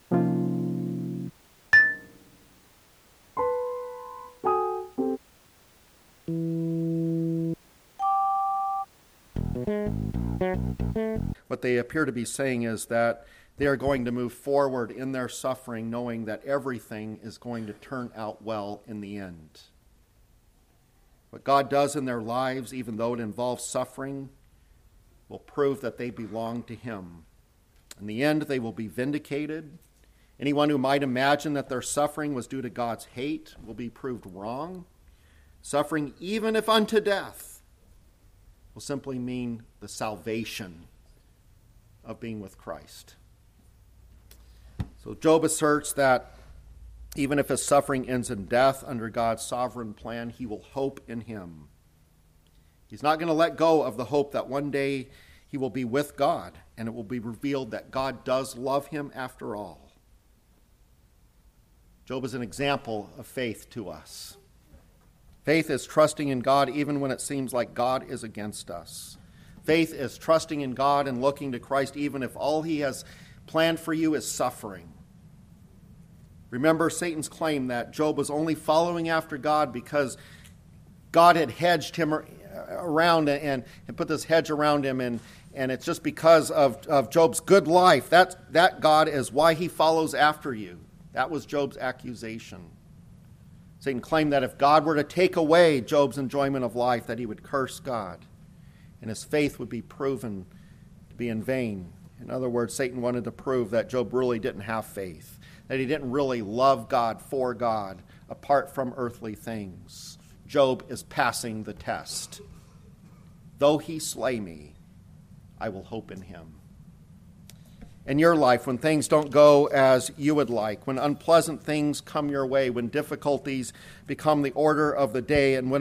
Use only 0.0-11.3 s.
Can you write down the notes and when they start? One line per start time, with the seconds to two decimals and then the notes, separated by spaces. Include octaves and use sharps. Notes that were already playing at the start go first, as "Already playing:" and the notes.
0.11 C3 F3 A#3 C#4 D#4 F4
1.73 A6
3.37 B4 A5 B5 C6
4.44 F#4 A4 G5 G#5 D#6
4.98 C4 G4 A4
6.28 E3
7.99 G5 D6
9.36 E1
9.55 B2
9.67 G#3
9.86 G#1
10.14 A#1
10.41 F#3
10.54 B1
10.80 A#1
10.96 A3
11.16 F1